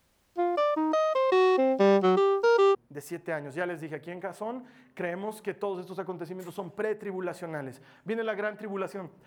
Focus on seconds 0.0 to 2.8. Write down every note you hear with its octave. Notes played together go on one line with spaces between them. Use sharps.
F4
D5
D#4
D#5
C5
F#4
C4
G3
F#3
G4
A#4
G4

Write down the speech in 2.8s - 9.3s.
de siete años. Ya les dije, aquí en Cazón creemos que todos estos acontecimientos son pretribulacionales. Viene la gran tribulación.